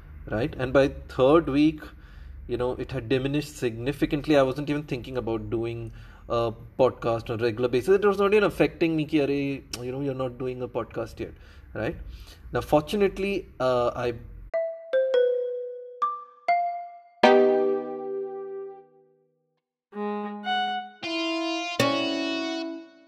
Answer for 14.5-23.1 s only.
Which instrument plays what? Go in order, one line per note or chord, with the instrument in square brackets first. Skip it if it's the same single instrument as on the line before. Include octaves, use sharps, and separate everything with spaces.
[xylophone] E5
C5
B4
D6
F5
[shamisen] D#3 B3 D#4 [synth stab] G4
[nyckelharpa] G#3
F#5
[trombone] E4 [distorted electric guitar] F4
[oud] C#4 [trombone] E4 [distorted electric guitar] F#4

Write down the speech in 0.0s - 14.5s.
right? And by third week you know it had diminished significantly. I wasn't even thinking about doing a podcast on a regular basis. It was not even affecting me ki, you know you're not doing a podcast yet right? Now fortunately uh, i